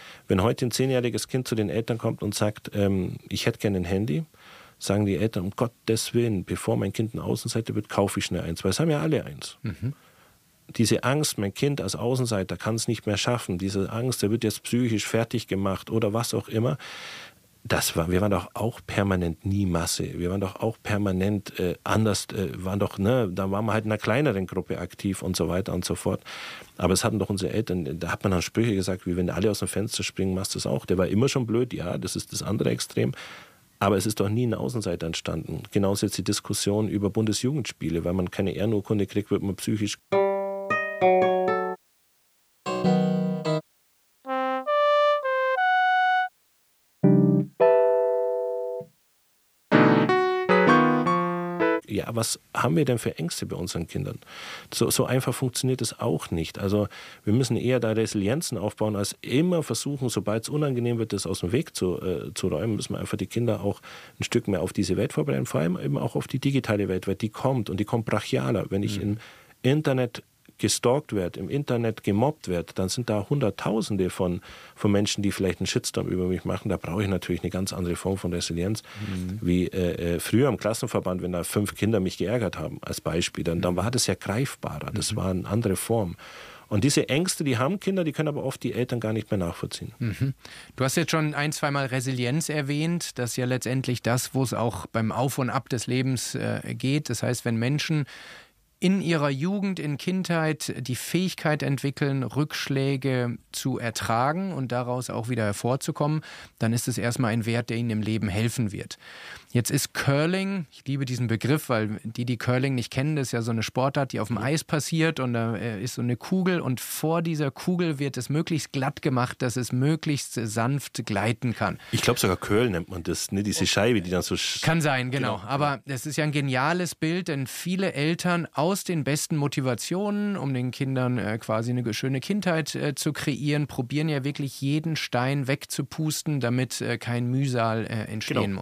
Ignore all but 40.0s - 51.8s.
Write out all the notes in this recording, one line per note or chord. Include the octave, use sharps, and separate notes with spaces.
G3
D#5
F#3
C#5
A4
B1 C5 C#5
D#3 F#3 B3
D#3 D#4 E4
C4
D5
C5
F#5
C#3 F3 G3 D4 D#4 G4
G4 B4 E5 A5
B2 D3 E3 A3 D4 D#4
F#4
F#3 G#4 B4 D#6 B6
D#3 B3 F4 C#6 G6
F3 C#6
E4 A4 B4 B5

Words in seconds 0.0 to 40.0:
wenn heute ein zehnjähriges Kind zu den Eltern kommt und sagt, ähm, ich hätte gerne ein Handy, sagen die Eltern, um Gottes Willen, bevor mein Kind eine Außenseite wird, kaufe ich schnell eins, weil es haben ja alle eins. Mhm diese Angst, mein Kind als Außenseiter kann es nicht mehr schaffen, diese Angst, der wird jetzt psychisch fertig gemacht oder was auch immer, das war, wir waren doch auch permanent nie Masse. Wir waren doch auch permanent äh, anders, äh, waren doch, ne, da waren wir halt in einer kleineren Gruppe aktiv und so weiter und so fort. Aber es hatten doch unsere Eltern, da hat man dann Sprüche gesagt, wie wenn alle aus dem Fenster springen, machst du es auch. Der war immer schon blöd, ja, das ist das andere Extrem. Aber es ist doch nie eine Außenseite entstanden. Genauso jetzt die Diskussion über Bundesjugendspiele, weil man keine Ehrenurkunde kriegt, wird man psychisch.